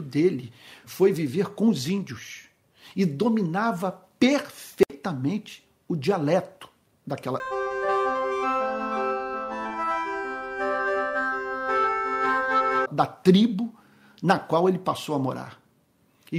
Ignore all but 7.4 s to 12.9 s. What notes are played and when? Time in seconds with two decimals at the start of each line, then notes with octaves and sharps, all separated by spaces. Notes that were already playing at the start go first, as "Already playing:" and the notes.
Already playing: C5
7.51 G4
7.69 G4
7.82 D5
7.88 G4 C5
8.05 C4
8.15 C6
8.24 G4
8.31 D6
8.42 C4 E6
8.60 A3
8.79 C4
8.91 D6
8.96 G4 E6
9.14 C4
9.32 A3
9.51 E4 A5
9.64 E4 G5
9.78 E5
9.87 E4 G5
10.05 G4
10.23 C4
10.41 G4
10.59 C4 D5
10.73 G4 C5
10.87 D5
10.96 C4
11.14 C4 C5
11.32 G4
11.50 C4
11.68 G4 A4
11.87 G4
12.05 C4
12.23 C4 C5
12.41 C4
12.50 A4
12.59 G4
12.70 C5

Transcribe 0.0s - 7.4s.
dele foi viver com os índios e dominava perfeitamente o dialeto daquela,